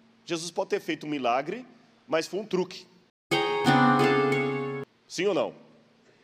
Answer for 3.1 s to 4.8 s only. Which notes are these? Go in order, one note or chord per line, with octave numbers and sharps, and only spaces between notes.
G#4 C#5 G5 A#5
C#3 B3 C4 D4
G#4 A4 F5 A5
C#5